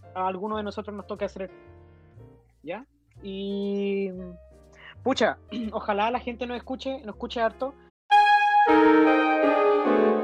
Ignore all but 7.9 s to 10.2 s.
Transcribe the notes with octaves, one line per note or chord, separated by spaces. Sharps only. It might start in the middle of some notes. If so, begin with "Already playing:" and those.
G#5
D#4 A4 A#4
D#4 C5 D#5 G5
D4 G#4
G#3 A3 B3 F#4 C5 C#5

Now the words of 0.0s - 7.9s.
a alguno de nosotros nos toque hacer, ¿ya? Y pucha, ojalá la gente nos escuche, nos escuche harto.